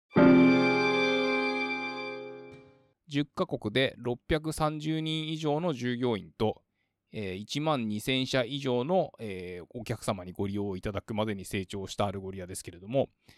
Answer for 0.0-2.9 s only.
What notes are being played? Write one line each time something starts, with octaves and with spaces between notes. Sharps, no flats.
C3 F3 D4 G#4 C5 D6